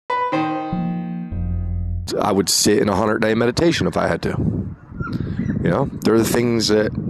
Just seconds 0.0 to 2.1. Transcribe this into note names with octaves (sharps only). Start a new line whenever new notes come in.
B4
D#3 C5
F3 A#3
F#1 F2